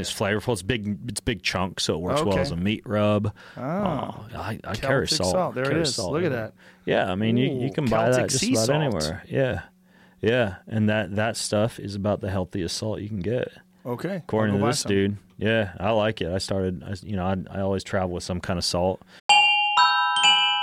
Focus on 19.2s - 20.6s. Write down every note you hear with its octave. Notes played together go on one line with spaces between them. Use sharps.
G#5 F7 G7
B5 E6 G6
G7
G#5 E7 F#7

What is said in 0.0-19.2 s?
It's flavorful. It's big. It's big chunks, so it works well as a meat rub. Oh. I, I carry Celtic salt. salt. There it Carry is. salt Look at that. Yeah, I mean, you, you Ooh, can buy that just about salt. anywhere. Yeah, yeah, and that that stuff is about the healthiest salt you can get. Okay. According to this dude, yeah, I like it. I started, I, you know, I, I always travel with some kind of salt.